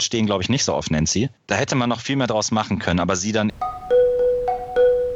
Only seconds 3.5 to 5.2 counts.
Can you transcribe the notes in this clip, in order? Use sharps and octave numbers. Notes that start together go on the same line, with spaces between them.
F#5 D#6
B4
B4
F#5
B4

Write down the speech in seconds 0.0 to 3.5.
stehen, glaube ich, nicht so auf Nancy. Da hätte man noch viel mehr draus machen können, aber sie dann